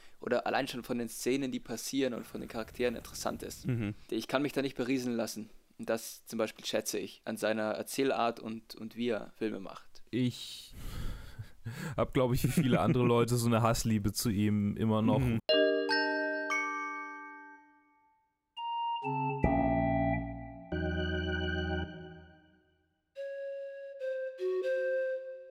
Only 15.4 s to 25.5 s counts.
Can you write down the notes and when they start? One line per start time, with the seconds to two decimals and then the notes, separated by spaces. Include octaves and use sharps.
15.49 D4 G4 A#4 D#5
15.89 A5 G6 A#6
16.50 D6 C#7
18.57 A#5
19.04 C#3 C4 A5
19.44 A#1 C#4 E5 G5
20.72 E2 F#3 D#4 G5 F#6
23.16 C#5
24.00 C5
24.39 F#4
24.63 C5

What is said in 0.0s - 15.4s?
oder allein schon von den Szenen, die passieren und von den Charakteren interessant ist. Mhm. Ich kann mich da nicht berieseln lassen. Und das zum Beispiel schätze ich an seiner Erzählart und, und wie er Filme macht. Ich habe, glaube ich, wie viele andere Leute so eine Hassliebe zu ihm immer noch, Mhm.